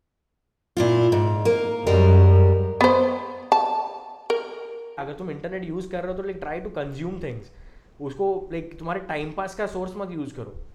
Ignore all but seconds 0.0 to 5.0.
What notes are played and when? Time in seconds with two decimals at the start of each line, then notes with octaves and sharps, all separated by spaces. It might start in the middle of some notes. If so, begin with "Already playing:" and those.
0.77 A#2 E4 F4
1.12 G#2
1.45 A#3
1.86 F#2 G3 G#3 A#4
2.81 B3 C5
3.52 A5
4.30 A#4